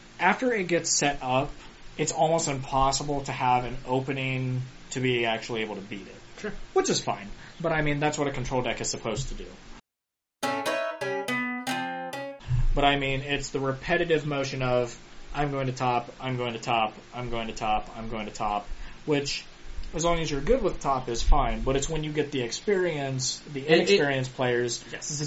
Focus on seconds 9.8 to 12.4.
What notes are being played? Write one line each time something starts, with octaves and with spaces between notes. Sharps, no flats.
A2 A3 C#4 E5
D#4 B4 C#5 E5
G3 C#4 G#5
B3
F3 F#3 C4
C#4